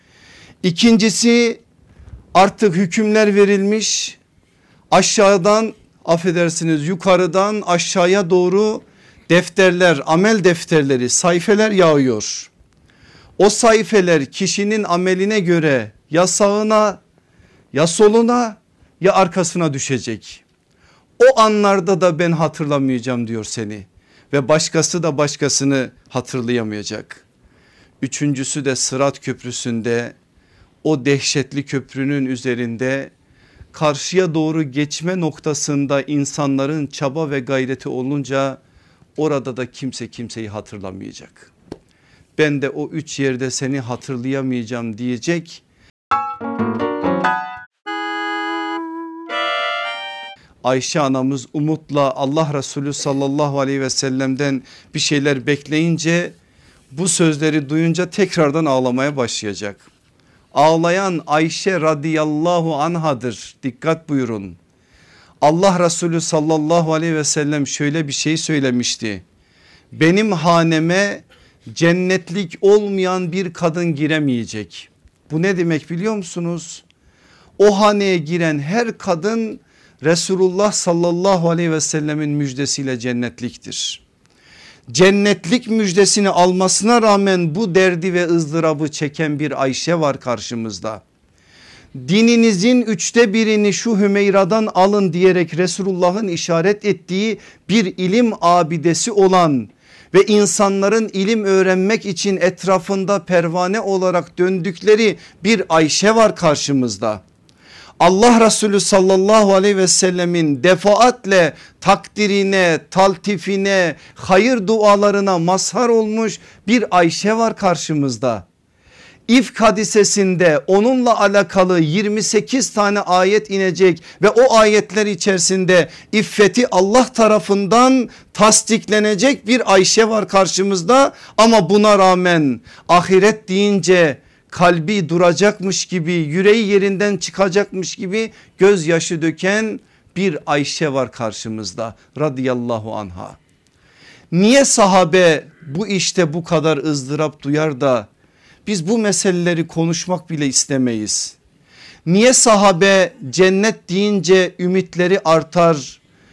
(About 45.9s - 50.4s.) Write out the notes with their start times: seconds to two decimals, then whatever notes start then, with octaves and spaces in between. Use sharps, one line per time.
46.11 G#5 C#6 E6
46.41 A#3 C#4
46.59 A2 A#3 F#4
46.79 D4 F#4 A#4
47.03 E3 F#3 C4 C#4
47.24 F#5 A5 B5 D#6 F#6 G#6
47.87 E4 G#4 G#5 F#6
49.29 B4 D5 E5 F5 B5
49.85 G5 A#5